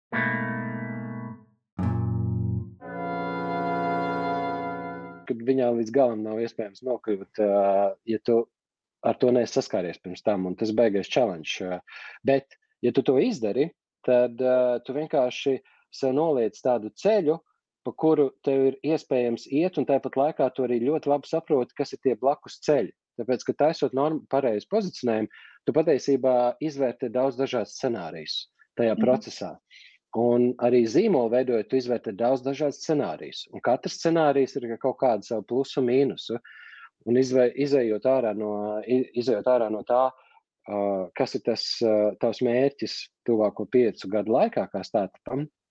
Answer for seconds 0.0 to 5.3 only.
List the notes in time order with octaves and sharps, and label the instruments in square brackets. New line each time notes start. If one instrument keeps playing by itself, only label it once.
[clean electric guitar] G#2 B2 A3 A#3
[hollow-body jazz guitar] F#2 A#2
[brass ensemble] A#1 F2 C#3 B3 F5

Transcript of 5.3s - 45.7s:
ka viņā līdz galam nav iespējams nokļūt, ja tu ar to neesi saskāries pirms tam, un tas beigais challenge. Bet, ja tu to izdari, tad uh, tu vienkārši sev noliec tādu ceļu, pa kuru tev ir iespējams iet, un tāpat laikā tu arī ļoti labi saproti, kas ir tie blakus ceļi. Tāpēc, ka taisot normu pareizu pozicionējumu, tu patiesībā izvērtē daudz dažādas scenārijas tajā mm. procesā. Un arī zīmolu veidojot, tu izvērtē daudz dažādas scenārijas. Un katrs scenārijs ir kaut kāda savu plusu un mīnusu. Un izējot ārā no, izējot ārā no tā, kas ir tas tavs mērķis tuvāko piecu gadu laikā, kā startupam,